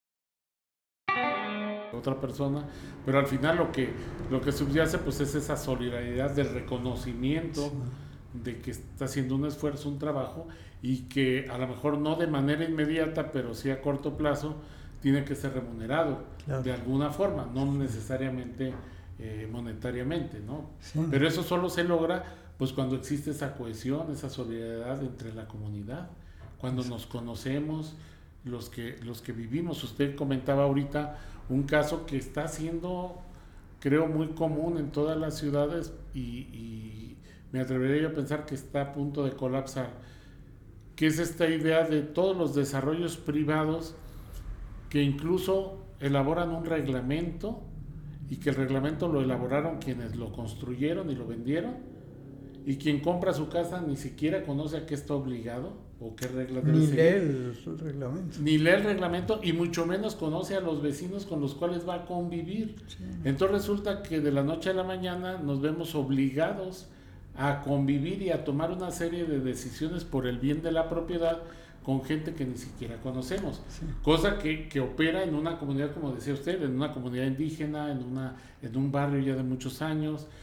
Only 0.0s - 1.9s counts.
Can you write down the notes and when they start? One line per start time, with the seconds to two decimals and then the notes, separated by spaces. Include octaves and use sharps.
1.09 G4
1.16 B3
1.23 D4
1.31 G#3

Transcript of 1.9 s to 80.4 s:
otra persona, pero al final lo que, lo que subyace pues es esa solidaridad del reconocimiento de que está haciendo un esfuerzo, un trabajo y que a lo mejor no de manera inmediata, pero sí a corto plazo, tiene que ser remunerado de alguna forma, no necesariamente eh, monetariamente, ¿no? Pero eso solo se logra pues cuando existe esa cohesión, esa solidaridad entre la comunidad, cuando nos conocemos, los que, los que vivimos. Usted comentaba ahorita un caso que está siendo, creo, muy común en todas las ciudades y, y me atrevería a pensar que está a punto de colapsar, que es esta idea de todos los desarrollos privados que incluso elaboran un reglamento y que el reglamento lo elaboraron quienes lo construyeron y lo vendieron y quien compra su casa ni siquiera conoce a qué está obligado o qué reglas debe Ni lee el reglamento. Ni lee el reglamento y mucho menos conoce a los vecinos con los cuales va a convivir. Entonces resulta que de la noche a la mañana nos vemos obligados a convivir y a tomar una serie de decisiones por el bien de la propiedad con gente que ni siquiera conocemos. Cosa que, que, opera en una comunidad, como decía usted, en una comunidad indígena, en, una, en un barrio ya de muchos años,